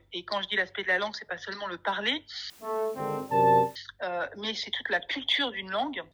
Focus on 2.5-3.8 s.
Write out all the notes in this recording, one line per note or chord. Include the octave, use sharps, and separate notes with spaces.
A3
G#1 D3 C4
F#2 C3 A#4 D5 A5